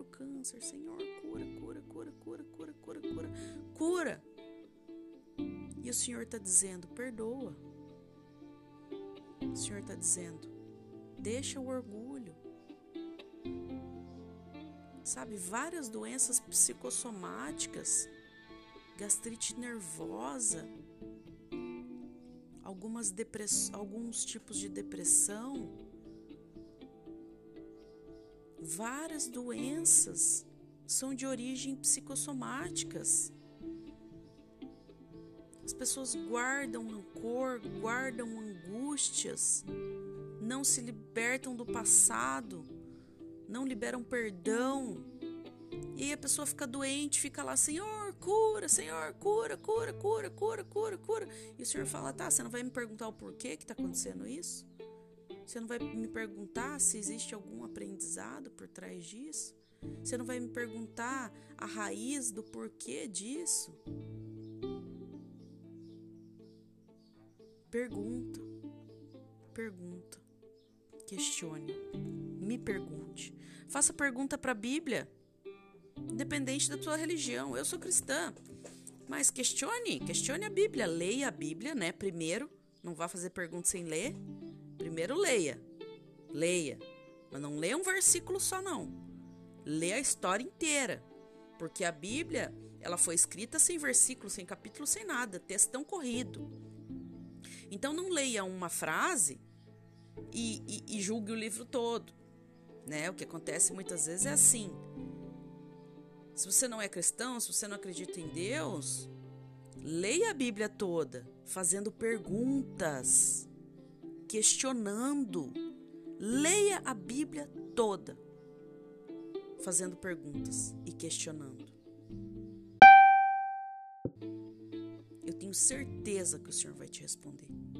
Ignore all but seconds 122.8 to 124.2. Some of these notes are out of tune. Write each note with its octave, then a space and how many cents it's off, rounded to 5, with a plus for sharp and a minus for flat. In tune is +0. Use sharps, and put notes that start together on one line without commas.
G5 -10